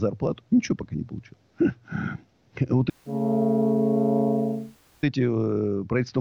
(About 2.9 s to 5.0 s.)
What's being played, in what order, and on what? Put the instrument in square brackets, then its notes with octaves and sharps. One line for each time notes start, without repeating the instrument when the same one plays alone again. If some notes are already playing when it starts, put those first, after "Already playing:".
[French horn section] C#3 A3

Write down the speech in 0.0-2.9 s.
зарплату. Ничего пока не получил. Вот